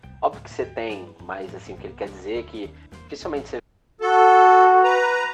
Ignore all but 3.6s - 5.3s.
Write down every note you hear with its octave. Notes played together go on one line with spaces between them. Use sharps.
F#4 A4
B4 A#5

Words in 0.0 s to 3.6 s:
óbvio que você tem mas assim o que ele quer dizer é que dificilmente você